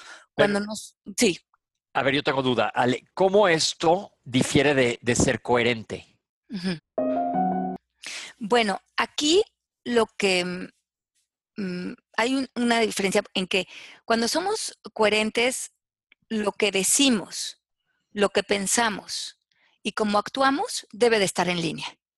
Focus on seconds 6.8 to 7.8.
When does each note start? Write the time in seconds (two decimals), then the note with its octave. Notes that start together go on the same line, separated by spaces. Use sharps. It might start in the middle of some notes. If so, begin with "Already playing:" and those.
6.98 C4 D#5
7.16 F5
7.34 F#3 F#5
7.52 F#5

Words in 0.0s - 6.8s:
Cuando nos... Sí, A ver, yo tengo duda. Ale, ¿cómo esto difiere de, de ser coherente?